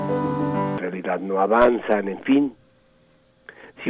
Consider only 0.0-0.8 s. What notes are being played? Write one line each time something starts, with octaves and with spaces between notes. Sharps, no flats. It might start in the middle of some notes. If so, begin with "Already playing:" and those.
Already playing: D3 G3
B3
D3
D3
G3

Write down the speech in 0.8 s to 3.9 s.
realidad no avanzan, en fin. Si